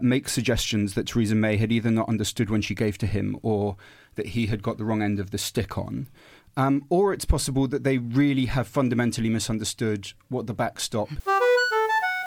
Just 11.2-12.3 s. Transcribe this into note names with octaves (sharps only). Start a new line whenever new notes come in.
G4
B4
F#6
A4
A5
F#5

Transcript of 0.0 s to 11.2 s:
make suggestions that Theresa May had either not understood when she gave to him or that he had got the wrong end of the stick on. Um, or it's possible that they really have fundamentally misunderstood what the backstop